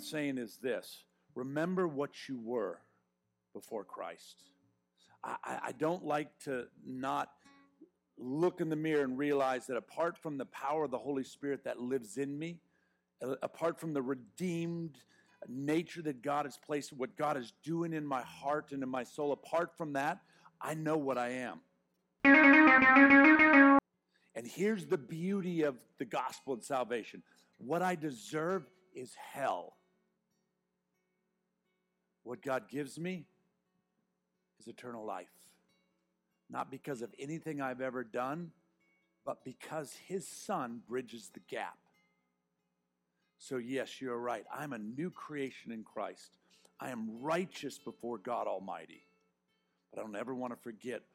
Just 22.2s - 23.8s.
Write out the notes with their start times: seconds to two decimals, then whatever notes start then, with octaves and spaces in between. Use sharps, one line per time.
22.25 C#4
22.34 D#4
22.43 C#4
22.53 D#4
22.67 C4
22.82 C4
22.96 C#4
23.10 C#4
23.24 D#4
23.39 D#4
23.53 C#4